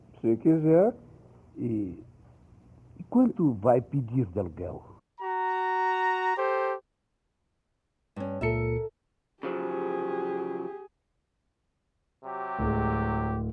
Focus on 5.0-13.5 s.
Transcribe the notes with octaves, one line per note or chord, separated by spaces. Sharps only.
F#4 A#5
G4 A4 C5
G2 C#4
C#2 A#2 A4 A#4 E5 C#7
C#3 F3 F#3 G4 G#4
C3 F#3 G4
D1 G#3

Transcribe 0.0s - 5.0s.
Se quiser. E, e quanto vai pedir de aluguel?